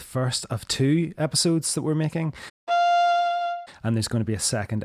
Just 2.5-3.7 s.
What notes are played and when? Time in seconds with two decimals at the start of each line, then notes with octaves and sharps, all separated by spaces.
2.68 F5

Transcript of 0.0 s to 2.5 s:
first of two episodes that we're making,